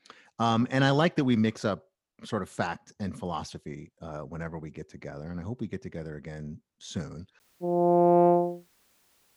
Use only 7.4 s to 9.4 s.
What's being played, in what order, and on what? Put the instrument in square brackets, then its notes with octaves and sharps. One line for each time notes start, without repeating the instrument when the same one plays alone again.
[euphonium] F3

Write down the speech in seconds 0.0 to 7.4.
Um, and I like that we mix up sort of fact and philosophy uh, whenever we get together and i hope we get together again soon.